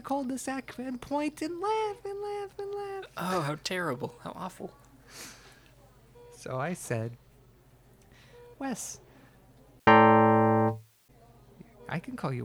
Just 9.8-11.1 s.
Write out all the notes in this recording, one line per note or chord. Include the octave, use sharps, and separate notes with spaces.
A2 A4 D5 G5 A#5 C6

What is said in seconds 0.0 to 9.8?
cul-de-sac, and point and laugh and laugh and laugh. oh, how terrible. How awful. So I said, Wes.